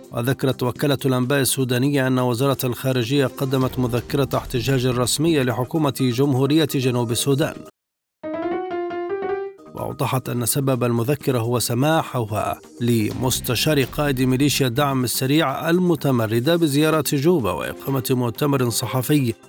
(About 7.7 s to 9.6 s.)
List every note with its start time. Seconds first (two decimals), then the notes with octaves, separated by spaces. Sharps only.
8.23 D#4
8.34 E4
8.42 F4
8.51 F#4
8.71 F4
8.90 F4
9.09 G4
9.22 F#4
9.29 G4